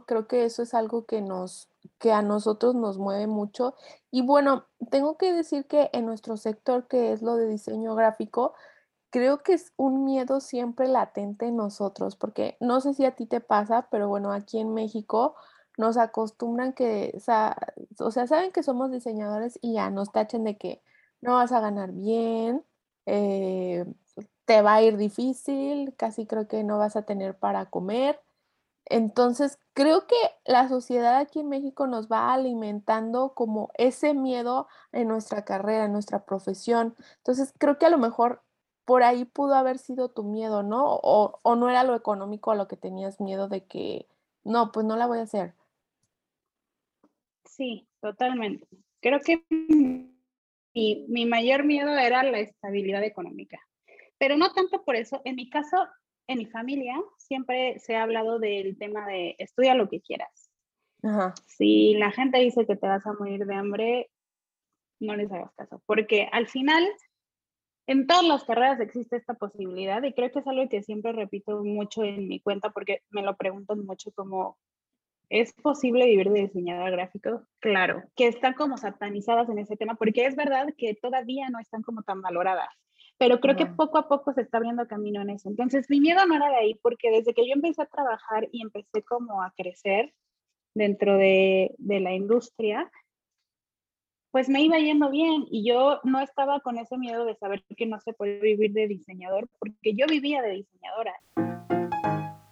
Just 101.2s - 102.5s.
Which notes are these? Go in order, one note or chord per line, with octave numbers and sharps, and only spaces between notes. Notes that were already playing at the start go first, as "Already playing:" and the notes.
A#2 F3
A#2 F3 F5
G#5
G#2 D#3 G#5